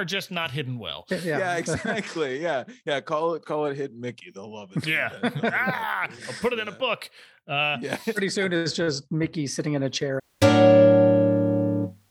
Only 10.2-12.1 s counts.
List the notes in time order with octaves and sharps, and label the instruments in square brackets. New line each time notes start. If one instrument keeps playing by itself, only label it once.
[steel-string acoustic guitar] A2 F#3 D4 A#4 C#5 F#5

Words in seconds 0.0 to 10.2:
just not hidden well. Yeah, exactly. Yeah, yeah. Call it, call it hidden Mickey. They'll love it. Yeah. ah, I'll put it in a book. Uh, yeah. Pretty soon it's just Mickey sitting in a chair